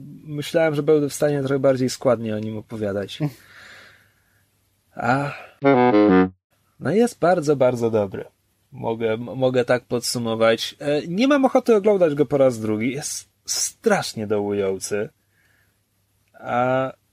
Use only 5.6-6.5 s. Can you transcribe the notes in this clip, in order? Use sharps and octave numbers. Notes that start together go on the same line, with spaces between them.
C#3
B2
G#2
F#2